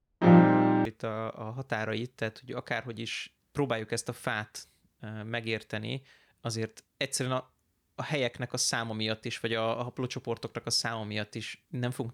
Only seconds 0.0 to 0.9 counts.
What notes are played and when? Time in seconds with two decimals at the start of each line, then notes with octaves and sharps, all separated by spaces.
0.22 A#2 F3 G3 C4 D#4